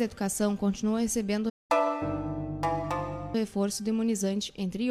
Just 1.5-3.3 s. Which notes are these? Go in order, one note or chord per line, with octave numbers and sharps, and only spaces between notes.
D4 B4 E5
G1 D3 D#3
E3
F3